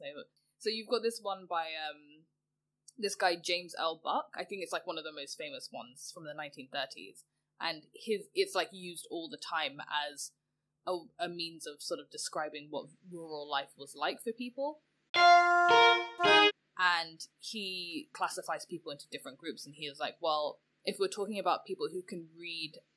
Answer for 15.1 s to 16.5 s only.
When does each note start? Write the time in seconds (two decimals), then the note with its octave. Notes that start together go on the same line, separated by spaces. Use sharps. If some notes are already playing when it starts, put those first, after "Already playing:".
15.16 F4 F5
15.71 A#4
16.19 F4
16.25 D#4 G#4